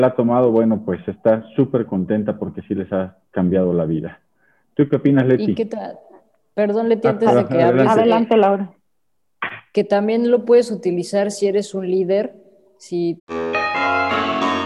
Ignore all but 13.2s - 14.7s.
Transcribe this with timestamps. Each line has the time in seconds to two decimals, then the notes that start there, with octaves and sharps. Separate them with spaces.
13.29 E2
13.55 D#5 G#5
13.75 F#2 C5 E5 F5
14.11 A3 A#3 C#4 E4 F#4 C#5
14.41 F#2 D#4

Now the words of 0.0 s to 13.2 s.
la ha tomado, bueno, pues está súper contenta porque sí les ha cambiado la vida. ¿Tú qué opinas, Leti? Perdón, Leti, ah, antes de que hables. Adelante, Laura. Que también lo puedes utilizar si eres un líder, si,